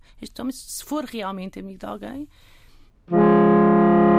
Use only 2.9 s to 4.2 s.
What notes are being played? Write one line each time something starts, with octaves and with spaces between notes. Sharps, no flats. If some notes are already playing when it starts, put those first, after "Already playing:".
C#3 F3 G#3